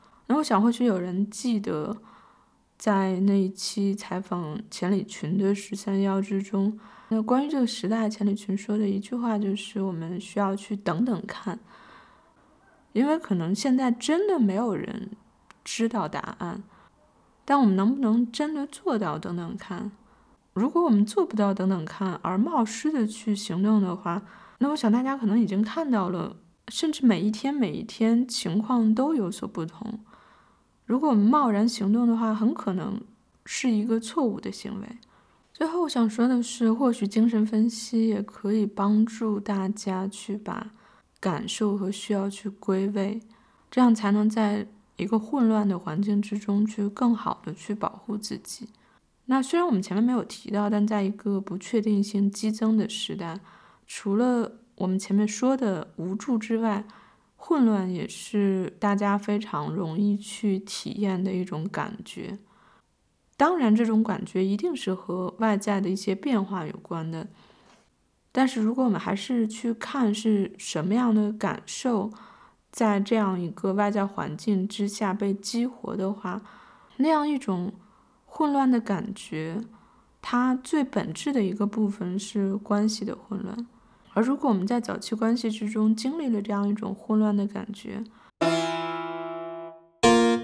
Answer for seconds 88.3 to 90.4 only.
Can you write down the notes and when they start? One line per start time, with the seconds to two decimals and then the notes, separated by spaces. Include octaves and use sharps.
88.41 E3 E4 F4
90.03 A#3 F4 A#4